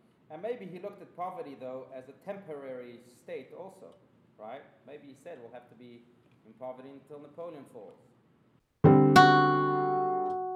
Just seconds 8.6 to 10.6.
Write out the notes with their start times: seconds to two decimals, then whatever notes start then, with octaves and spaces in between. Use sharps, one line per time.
8.84 D3 G3 C4
9.16 F#4